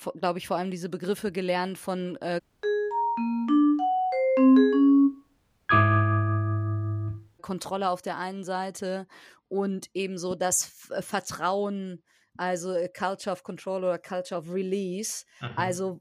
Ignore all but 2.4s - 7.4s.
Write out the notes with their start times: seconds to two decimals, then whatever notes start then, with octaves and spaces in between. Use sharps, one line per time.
2.63 G#4
2.91 A#5
3.17 A#3
3.48 D4
3.79 F#5
4.12 C5
4.37 C4
4.57 G#4
4.73 C#4
5.69 G#2 E4 D6 D#6 G#6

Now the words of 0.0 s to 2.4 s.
glaube ich, vor allem diese Begriffe gelernt von äh,